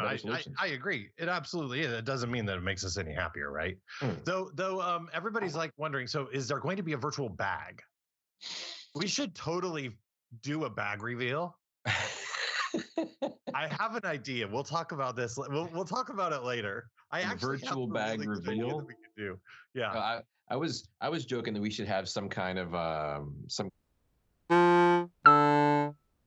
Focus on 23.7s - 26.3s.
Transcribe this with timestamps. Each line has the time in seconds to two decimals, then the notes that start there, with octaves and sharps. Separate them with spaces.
24.50 F3
25.26 D3 E6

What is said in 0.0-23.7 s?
I, I. I agree. It absolutely is. It doesn't mean that it makes us any happier, right? Hmm. Though, though, um, everybody's like wondering. So, is there going to be a virtual bag? We should totally do a bag reveal. I have an idea. We'll talk about this. We'll we'll talk about it later. I A actually have virtual bag really reveal? that we could do. Yeah. I, I was I was joking that we should have some kind of um, some